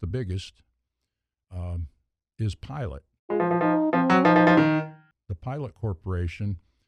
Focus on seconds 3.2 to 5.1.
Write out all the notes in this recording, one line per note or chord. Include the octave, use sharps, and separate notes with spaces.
G#3 F4
F3
F3
F3 D#4
F3 C4
F#3
F3 D#4
F3
F3
D#3